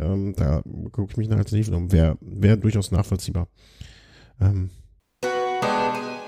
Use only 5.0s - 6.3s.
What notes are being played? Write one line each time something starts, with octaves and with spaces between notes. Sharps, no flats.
F#4 B4
G#3 B3 D4 G4
G#5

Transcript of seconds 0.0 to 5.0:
Ähm, da gucke ich mich nach Alternativen um. Wäre wär durchaus nachvollziehbar. Ähm,